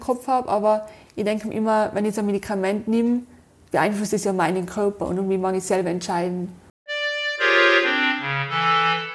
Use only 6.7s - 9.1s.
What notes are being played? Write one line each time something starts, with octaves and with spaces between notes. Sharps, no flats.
D5
F4 G4 G#4 A#4 C5 C#5
C4 D4
C#3
E3 A4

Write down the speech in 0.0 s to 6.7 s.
Kopf habe. Aber ich denke mir immer, wenn ich so ein Medikament nehme, beeinflusst das ja meinen Körper und irgendwie mag ich selber entscheiden,